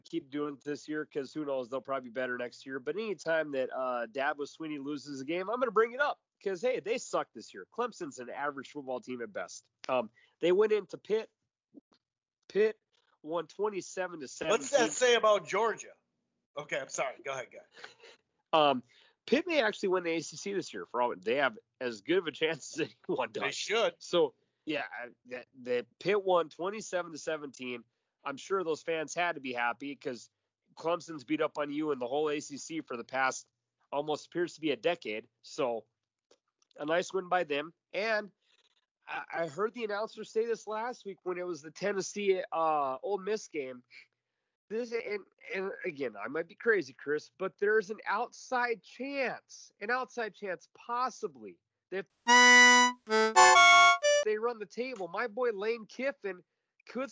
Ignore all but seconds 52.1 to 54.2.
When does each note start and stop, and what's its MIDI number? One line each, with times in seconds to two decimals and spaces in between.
52.29 52.86 59
52.29 52.86 83
53.09 53.26 57
53.37 53.51 66
53.37 53.51 72
53.37 53.51 81
53.55 53.91 77
53.55 53.91 85
54.04 54.20 74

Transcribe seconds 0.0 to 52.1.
keep doing it this year because who knows, they'll probably be better next year. But anytime that uh, Dabo Swinney loses a game, I'm going to bring it up because hey, they suck this year. Clemson's an average football team at best. Um, they went into Pitt. Pitt won 27 to 7. What's that say about Georgia? Okay, I'm sorry. Go ahead, guy. Um, Pitt may actually win the ACC this year. For all they have as good of a chance as anyone does. They should. So yeah, the, the Pitt won 27 to 17. I'm sure those fans had to be happy because Clemson's beat up on you and the whole ACC for the past almost appears to be a decade. So a nice win by them. And I heard the announcer say this last week when it was the Tennessee uh, Ole Miss game. This and, and again, I might be crazy, Chris, but there's an outside chance, an outside chance possibly that if